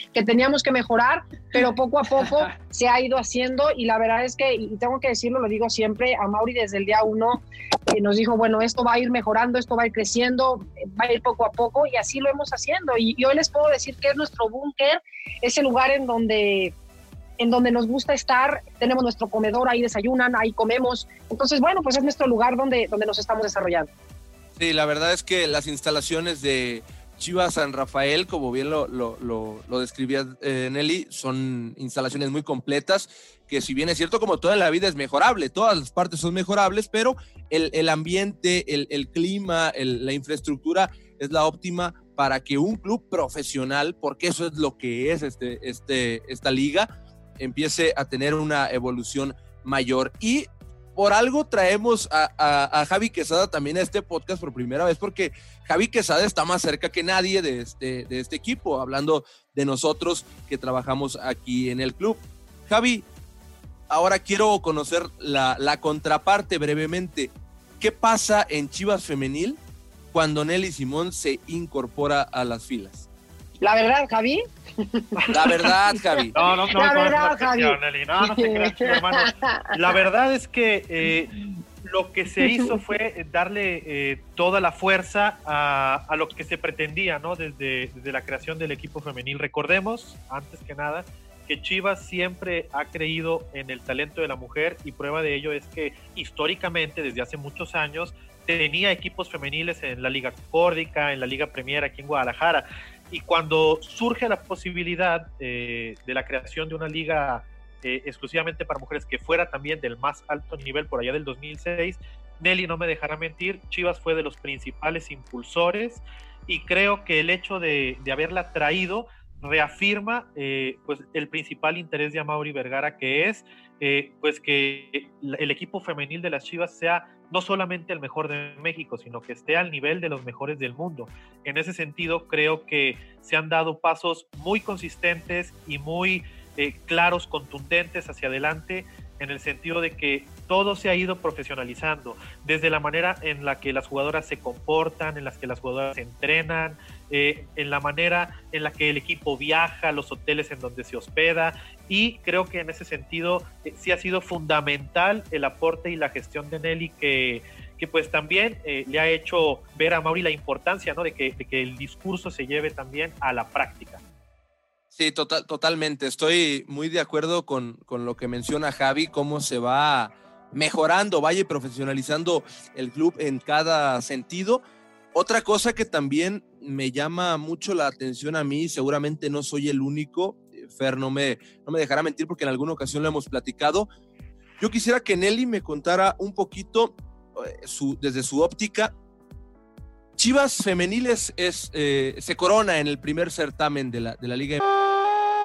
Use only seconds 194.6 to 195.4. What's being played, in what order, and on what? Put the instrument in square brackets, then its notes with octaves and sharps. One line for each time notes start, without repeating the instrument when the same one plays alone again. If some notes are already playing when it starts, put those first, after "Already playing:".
Already playing: [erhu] G4
G#4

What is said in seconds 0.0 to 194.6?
que teníamos que mejorar, pero poco a poco se ha ido haciendo. Y la verdad es que, y tengo que decirlo, lo digo siempre, a Mauri desde el día uno eh, nos dijo, bueno, esto va a ir mejorando, esto va a ir creciendo, va a ir poco a poco y así lo hemos haciendo. Y, y hoy les puedo decir que es nuestro búnker, ese lugar en donde en donde nos gusta estar, tenemos nuestro comedor, ahí desayunan, ahí comemos. Entonces, bueno, pues es nuestro lugar donde, donde nos estamos desarrollando. Sí, la verdad es que las instalaciones de Chivas San Rafael, como bien lo, lo, lo, describía eh, Nelly, son instalaciones muy completas, que si bien es cierto, como toda la vida es mejorable, todas las partes son mejorables, pero el, el ambiente, el, el clima, la infraestructura es la óptima para que un club profesional, porque eso es lo que es este, este, esta liga, empiece a tener una evolución mayor. Y por algo traemos a, Javi Quesada también a este podcast por primera vez, porque Javi Quesada está más cerca que nadie de este, de este equipo, hablando de nosotros que trabajamos aquí en el club. Javi, ahora quiero conocer la, la contraparte brevemente. ¿Qué pasa en Chivas Femenil cuando Nelly Simón se incorpora a las filas? La verdad, Javi, la verdad, Javi. No, no, no, la verdad, Javi. No, no te creas, hermano. La verdad es que eh, lo que se hizo fue darle eh, toda la fuerza a, a, lo que se pretendía, ¿no? Desde, desde la creación del equipo femenil. Recordemos, antes que nada, que Chivas siempre ha creído en el talento de la mujer y prueba de ello es que históricamente, desde hace muchos años, tenía equipos femeniles en la Liga Córdica, en la Liga Premier aquí en Guadalajara. Y cuando surge la posibilidad de la creación de una liga eh, exclusivamente para mujeres que fuera también del más alto nivel por allá del 2006, Nelly no me dejará mentir, Chivas fue de los principales impulsores y creo que el hecho de, de haberla traído reafirma eh, pues el principal interés de Amaury Vergara que es eh, pues que el equipo femenil de las Chivas sea no solamente el mejor de México, sino que esté al nivel de los mejores del mundo. En ese sentido, creo que se han dado pasos muy consistentes y muy eh, claros, contundentes hacia adelante, en el sentido de que todo se ha ido profesionalizando, desde la manera en la que las jugadoras se comportan, en las que las jugadoras se entrenan, eh, en la manera en la que el equipo viaja, los hoteles en donde se hospeda, y creo que en ese sentido eh, sí ha sido fundamental el aporte y la gestión de Nelly que, que pues también le ha hecho ver a Mauri la importancia ¿no? de, que, de que el discurso se lleve también a la práctica. Sí, total, totalmente. Estoy muy de acuerdo con, con, lo que menciona Javi, cómo se va mejorando, vaya profesionalizando el club en cada sentido. Otra cosa que también me llama mucho la atención a mí, seguramente no soy el único, Fer no me, no me dejará mentir porque en alguna ocasión lo hemos platicado. Yo quisiera que Nelly me contara un poquito eh, desde su óptica Chivas Femeniles es, eh, se corona en el primer certamen de la, de la Liga